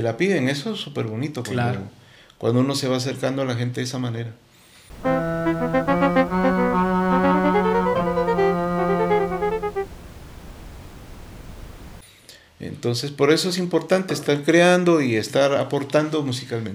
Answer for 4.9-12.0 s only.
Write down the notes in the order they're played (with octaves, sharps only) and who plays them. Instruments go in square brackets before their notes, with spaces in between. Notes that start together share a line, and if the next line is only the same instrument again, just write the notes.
[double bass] E3 [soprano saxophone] C4
[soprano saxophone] E4
B3
C4
[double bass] F3 [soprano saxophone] C#4
[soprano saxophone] C#4
C4
[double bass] F#3
[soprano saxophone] C4
B3
[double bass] F#3
[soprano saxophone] C4
C#4
D4
D4
G#4
A4
A#4
B4
[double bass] F3 [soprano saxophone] C5
[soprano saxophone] B4
B4
A#4
G4
F#4
G4
A4
G#4
G4
F#4
G#4
A4
G#4
G4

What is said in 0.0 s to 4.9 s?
la piden. Eso es súper bonito cuando, cuando uno se va acercando a la gente de esa manera.